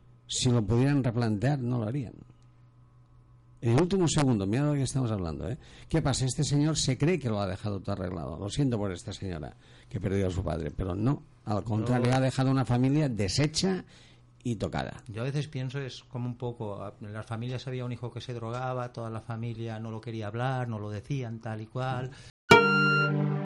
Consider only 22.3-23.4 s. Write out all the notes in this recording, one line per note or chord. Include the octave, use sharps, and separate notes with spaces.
D3 G3 A#4 F6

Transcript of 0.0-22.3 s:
si lo pudieran replantear, no lo harían. En el último segundo, mira de lo que estamos hablando, ¿eh? ¿Qué pasa? Este señor se cree que lo ha dejado todo arreglado. Lo siento por esta señora que perdió a su padre, pero no. Al contrario, Yo- ha dejado una familia deshecha y tocada. Yo a veces pienso es como un poco, en las familias había un hijo que se drogaba, toda la familia no lo quería hablar, no lo decían tal y cual,